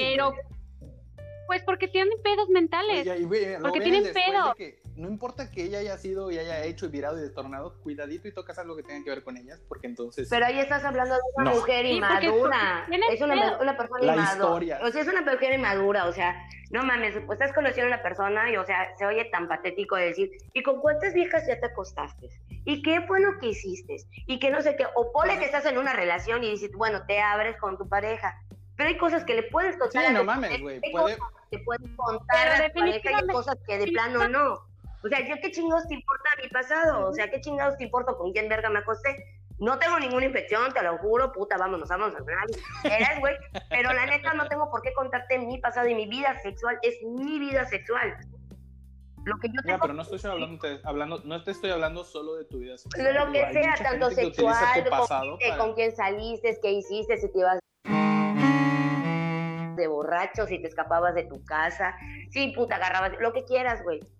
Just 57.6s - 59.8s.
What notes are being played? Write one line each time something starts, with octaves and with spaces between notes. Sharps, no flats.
D#3 G#3
D3 C#4
E3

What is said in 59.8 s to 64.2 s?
de borracho, si te escapabas de tu casa, si puta agarrabas, lo que quieras, güey.